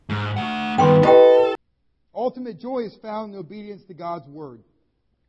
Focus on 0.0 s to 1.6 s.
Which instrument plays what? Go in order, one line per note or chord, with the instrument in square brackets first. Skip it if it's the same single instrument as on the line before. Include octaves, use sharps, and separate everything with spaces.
[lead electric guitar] G#2
A3 F#5
[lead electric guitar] G2 D#3 [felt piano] B3 [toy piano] G5 C6
[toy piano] E4 G4 G5 [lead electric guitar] A4 [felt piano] B4 D#5